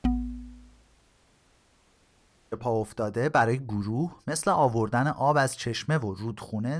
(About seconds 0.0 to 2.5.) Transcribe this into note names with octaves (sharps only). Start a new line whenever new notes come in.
A1 B3